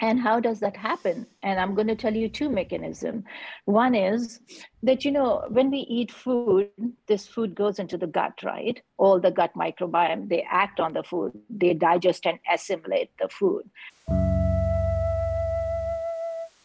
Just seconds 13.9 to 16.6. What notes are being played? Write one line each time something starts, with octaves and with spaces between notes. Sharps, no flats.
C#2 F#2 E5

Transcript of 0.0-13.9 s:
And how does that happen? And I'm going to tell you two mechanisms. One is that, you know, when we eat food, this food goes into the gut, right? All the gut microbiome, they act on the food, they digest and assimilate the food.